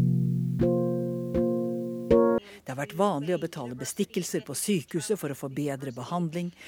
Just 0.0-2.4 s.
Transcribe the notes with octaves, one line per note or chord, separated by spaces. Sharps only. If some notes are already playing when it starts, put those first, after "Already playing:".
Already playing: C3 F3 A#3
A#3 F4 C5
A#3 F4 C5
A#3 F4 A#4 C#5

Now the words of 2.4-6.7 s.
Det har vært vanlig å betale bestikkelser på sykehuset for å få bedre behandling,